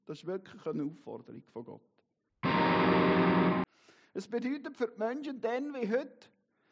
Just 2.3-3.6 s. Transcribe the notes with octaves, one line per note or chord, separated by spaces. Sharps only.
F3 F#3 C4 D#4 G4 A#4